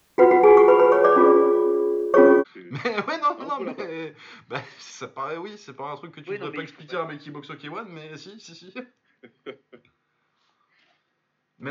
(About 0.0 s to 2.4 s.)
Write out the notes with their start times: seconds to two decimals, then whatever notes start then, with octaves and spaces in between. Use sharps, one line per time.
0.18 F4 F#4 B4 F#5
0.31 F#4 F#5
0.43 G#4 G#5
0.57 C#6
0.68 B4 B5
0.79 B4 B5
0.92 C#5 C#6
1.04 D5 D6
1.16 C#4 F4 G#4
2.14 C#4 F4 G#4 C#5 C#6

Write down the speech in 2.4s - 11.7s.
Mais ouais, non, non, mais. Bah, ça paraît, oui, c'est pas un truc que tu ne devrais pas expliquer à un mec qui boxe au K1, mais si, si, si. Mais